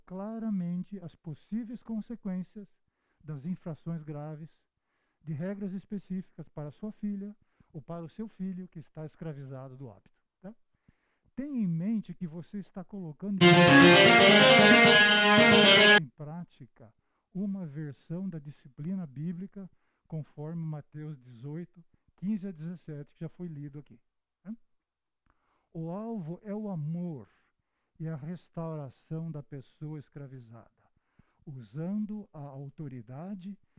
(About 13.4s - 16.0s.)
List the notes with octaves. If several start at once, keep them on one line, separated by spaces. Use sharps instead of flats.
F3
F3
C#3
F3
G3
A#3
G3
G#3
C4
A#3
G#3
A#3
G#3
A#3
G#3
G3
G#3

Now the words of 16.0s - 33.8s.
em prática uma versão da disciplina bíblica conforme Mateus 18, 15 a 17, que já foi lido aqui. Tá? O alvo é o amor e a restauração da pessoa escravizada, usando a autoridade